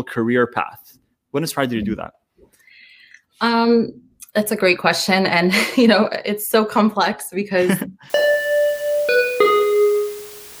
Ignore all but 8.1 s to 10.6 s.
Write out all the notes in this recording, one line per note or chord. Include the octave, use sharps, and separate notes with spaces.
D5
B4
G#4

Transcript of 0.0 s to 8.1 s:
career path? What inspired you to do that? Um that's a great question and you know it's so complex because